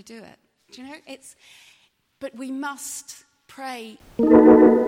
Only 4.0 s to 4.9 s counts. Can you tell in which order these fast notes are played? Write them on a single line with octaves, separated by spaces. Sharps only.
A#3 D#4 A4 B4 F#4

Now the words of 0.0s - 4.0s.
to do it. Do you know? It's, but we must pray